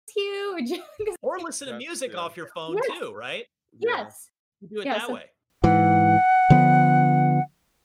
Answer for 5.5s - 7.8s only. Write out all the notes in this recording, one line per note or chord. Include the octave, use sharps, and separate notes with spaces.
G#2 E3 F#5
D3 F3 B3